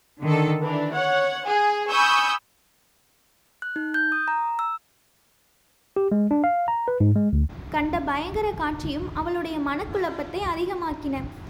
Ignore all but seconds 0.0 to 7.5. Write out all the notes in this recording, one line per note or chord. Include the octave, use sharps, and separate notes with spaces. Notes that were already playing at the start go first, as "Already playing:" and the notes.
D3 D#3 A4
E3 D4
C#5 F#5
G#4
G#5 B5 C#6 D#6 E6 G6
F#6
D#4
G6
D#6
A#5
E6
G4
G#3
D4
F5
A#5
B4
G#2
G#3
D2